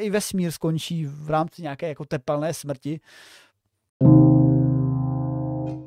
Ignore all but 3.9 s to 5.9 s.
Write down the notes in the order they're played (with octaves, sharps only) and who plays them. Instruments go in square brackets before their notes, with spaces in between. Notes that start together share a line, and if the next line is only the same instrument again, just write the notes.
[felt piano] D#2 C3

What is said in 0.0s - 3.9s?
i vesmír skončí v rámci nějaké jako tepelné smrti,